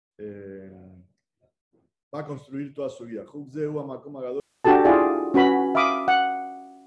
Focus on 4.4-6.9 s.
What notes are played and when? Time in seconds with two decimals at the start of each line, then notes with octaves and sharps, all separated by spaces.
4.65 D4 F#4 G4 A4 A5
4.85 E4 F4 G#4 D5
5.34 C#4 F#4 B4 B5
5.75 E5 F5 B5 D6 D#6
6.08 F#5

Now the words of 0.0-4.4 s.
Eh, va a construir toda su vida.